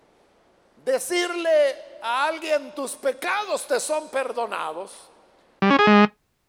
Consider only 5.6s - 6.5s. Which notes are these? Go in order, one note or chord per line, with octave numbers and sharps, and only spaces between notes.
G3
C#4
G#4
G#3